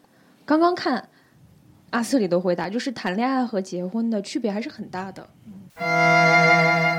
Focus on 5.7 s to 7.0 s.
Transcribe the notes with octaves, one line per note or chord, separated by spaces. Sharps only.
E3 F5